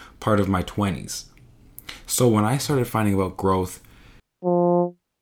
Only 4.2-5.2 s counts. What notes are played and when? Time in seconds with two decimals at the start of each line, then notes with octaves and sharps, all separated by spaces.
4.44 F3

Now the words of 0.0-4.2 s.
part of my 20s. So when I started finding about growth